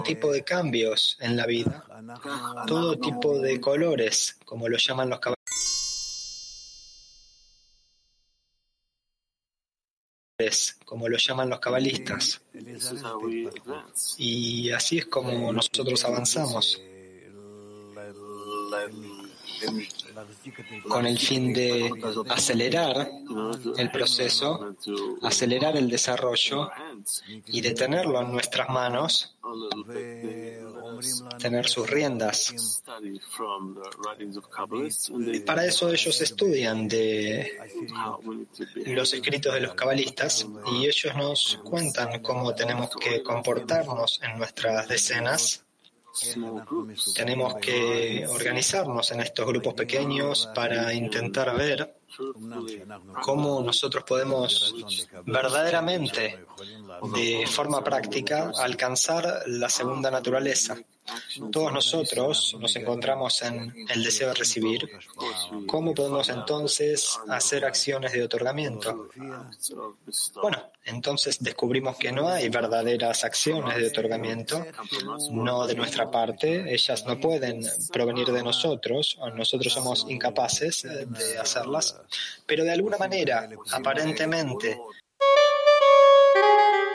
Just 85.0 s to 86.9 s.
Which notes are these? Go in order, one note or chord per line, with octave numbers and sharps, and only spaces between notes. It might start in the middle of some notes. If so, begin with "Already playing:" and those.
C#5
D5
D5
C#5
G4
G#4
G#4
G4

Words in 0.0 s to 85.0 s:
tipo de cambios en la vida, todo tipo de colores, como lo llaman los como lo llaman los cabalistas. Y así es como nosotros avanzamos con el fin de acelerar el proceso, acelerar el desarrollo y detenerlo en nuestras manos, tener sus riendas. Para eso ellos estudian de los escritos de los cabalistas y ellos nos cuentan cómo tenemos que comportarnos en nuestras decenas tenemos que organizarnos en estos grupos pequeños para intentar ver cómo nosotros podemos verdaderamente, de forma práctica, alcanzar la segunda naturaleza. Todos nosotros nos encontramos en el deseo de recibir. ¿Cómo podemos entonces hacer acciones de otorgamiento? Bueno, entonces descubrimos que no hay verdaderas acciones de otorgamiento, no de nuestra parte. Ellas no pueden provenir de nosotros, o nosotros somos incapaces de hacerlas. Pero de alguna manera, aparentemente,